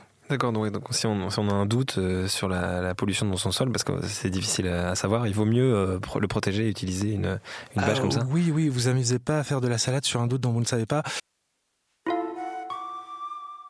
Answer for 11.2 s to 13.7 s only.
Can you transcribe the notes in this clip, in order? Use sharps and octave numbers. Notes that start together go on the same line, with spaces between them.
E4 F4 A4 F5
F#5
C#6 D6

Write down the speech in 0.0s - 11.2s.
D'accord, donc, si, on, si, on, a un doute euh, sur la, la, pollution dans son sol, parce que c'est difficile à savoir, il vaut mieux euh, le protéger et utiliser une, une bâche ah, comme ça Oui, oui, vous amusez pas à faire de la salade sur un doute dont vous ne savez pas.